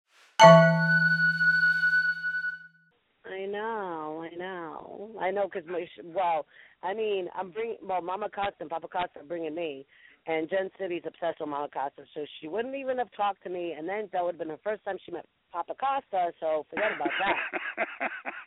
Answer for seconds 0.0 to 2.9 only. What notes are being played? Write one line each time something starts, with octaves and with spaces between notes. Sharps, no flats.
E3 E5 A5 F#6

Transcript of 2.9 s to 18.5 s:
I know, I know, I know. Because my sh- well, I mean, I'm bringing well, Mama Costa and Papa Costa are bringing me, and Jen City's obsessed with Mama Costa, so she wouldn't even have talked to me, and then that would have been the first time she met Papa Costa. So forget about that.